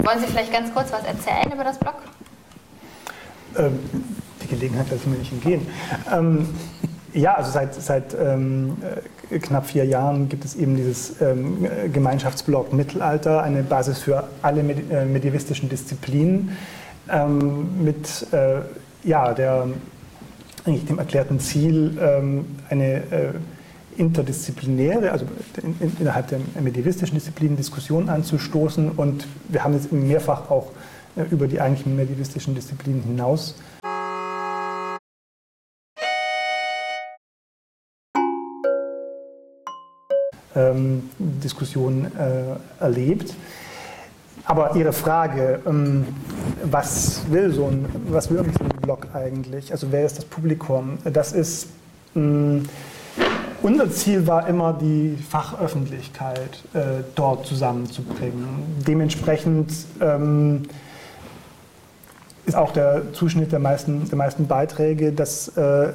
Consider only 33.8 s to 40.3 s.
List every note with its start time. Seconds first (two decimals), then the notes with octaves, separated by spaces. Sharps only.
33.84 F#3 G#4 G#5
35.97 D#5 F#5
38.15 C#4 F4 F#4 G#5 A#5 C6
38.64 B4 C#5
39.67 C6
40.10 C#5